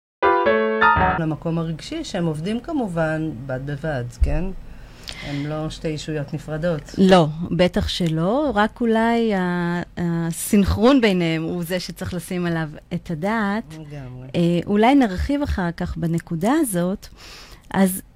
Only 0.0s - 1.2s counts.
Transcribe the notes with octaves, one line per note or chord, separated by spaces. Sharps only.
F4 G4 B4
A3 C#5
A5 A#5 D#6 F6 A6
E1 F#3